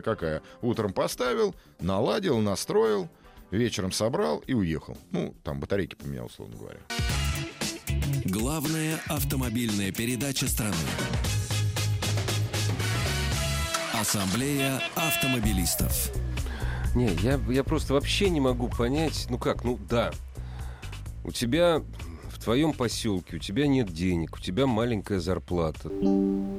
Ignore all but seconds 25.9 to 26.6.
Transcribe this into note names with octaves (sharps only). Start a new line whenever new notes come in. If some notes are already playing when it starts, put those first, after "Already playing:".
Already playing: D4 G4
G3 D4 G4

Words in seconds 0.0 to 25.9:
какая? Утром поставил, наладил, настроил, вечером собрал и уехал. Ну, там батарейки поменял, условно говоря. Главная автомобильная передача страны. Ассамблея автомобилистов. Не, я, я просто вообще не могу понять, ну как, ну да, у тебя в твоем поселке, у тебя нет денег, у тебя маленькая зарплата